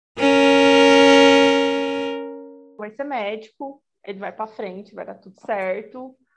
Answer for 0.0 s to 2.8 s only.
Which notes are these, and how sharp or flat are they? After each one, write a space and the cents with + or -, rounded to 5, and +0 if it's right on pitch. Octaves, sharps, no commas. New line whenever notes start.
C#4 +0 A#4 +0